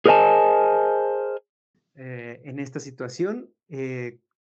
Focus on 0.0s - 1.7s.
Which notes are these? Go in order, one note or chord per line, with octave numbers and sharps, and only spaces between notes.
G#4 A#4 C5 D#5 G#5 A5